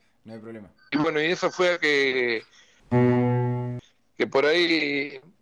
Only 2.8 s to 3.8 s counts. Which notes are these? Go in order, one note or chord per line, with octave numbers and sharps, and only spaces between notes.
B2